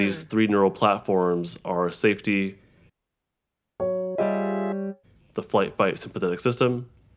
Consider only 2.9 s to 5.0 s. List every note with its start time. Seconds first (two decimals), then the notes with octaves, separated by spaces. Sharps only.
3.80 F#3 C#5
4.18 G3 F4 G4 G#4 D#5 E5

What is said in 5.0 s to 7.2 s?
the flight fight sympathetic system,